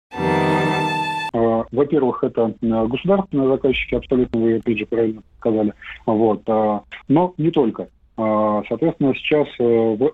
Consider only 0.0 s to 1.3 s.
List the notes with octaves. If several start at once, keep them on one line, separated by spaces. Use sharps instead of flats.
F2 C3 D#3 G3 B3 A5